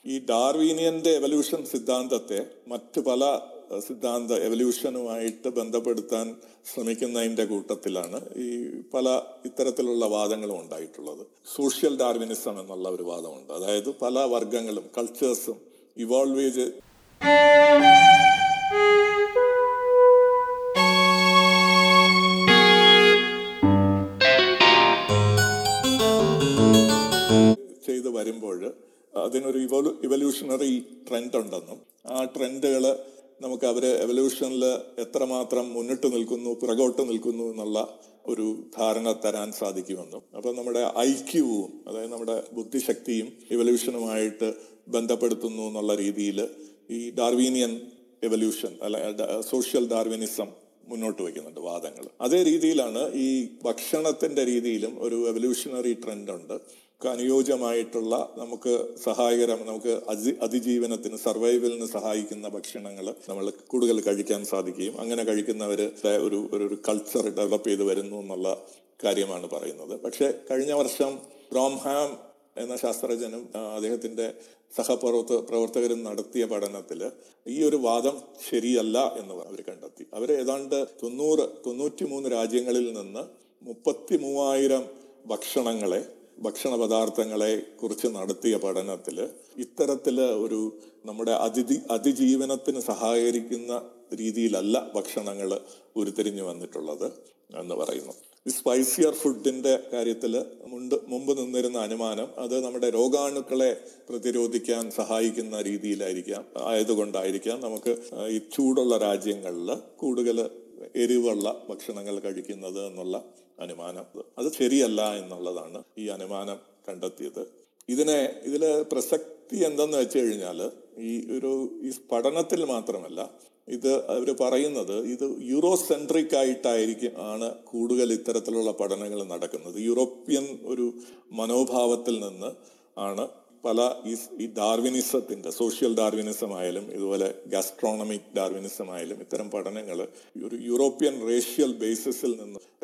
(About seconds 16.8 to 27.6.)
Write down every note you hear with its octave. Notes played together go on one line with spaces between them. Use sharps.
D4
G5
G#4
B4
F#3 C#5 A5 C#6
B3 G#4 A#4
G2
C5 E5
F#4
F4 G4 D#5 F5 G#5 A#5
G#2
F#5
G5
C4
A3
D#2
C#3
A2
C#5
D4
F#4
A2